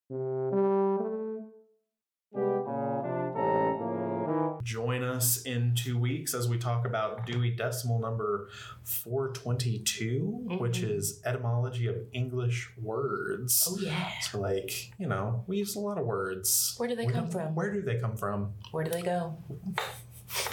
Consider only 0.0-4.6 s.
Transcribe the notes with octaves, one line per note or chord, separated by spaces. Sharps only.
C3
G3
A3
C3 G3 G#3 B3 G4
A#2 C#3
C3 F3 D4
A1 G#2 C3 C#4 A4 A#5
A2 C#3 F3 A3 A#3
D#3 E3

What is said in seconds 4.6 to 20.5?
join us in two weeks as we talk about Dewey Decimal number 422, which is etymology of English words. Oh, yeah. So, like, you know, we use a lot of words. Where do they We come from? Where do they come from? Where do they go?